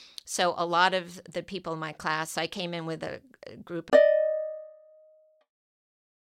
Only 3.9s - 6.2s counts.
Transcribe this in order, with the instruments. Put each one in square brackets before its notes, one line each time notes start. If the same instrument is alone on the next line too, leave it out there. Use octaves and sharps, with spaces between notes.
[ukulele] D5 D#5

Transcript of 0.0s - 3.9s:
So a lot of the people in my class, I came in with a, group